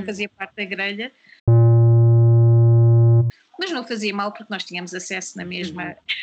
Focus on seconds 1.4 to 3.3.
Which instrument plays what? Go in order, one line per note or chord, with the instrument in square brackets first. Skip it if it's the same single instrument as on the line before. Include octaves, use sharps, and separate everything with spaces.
[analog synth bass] A#2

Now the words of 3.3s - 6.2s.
mas não fazia mal porque nós tínhamos acesso na mesma.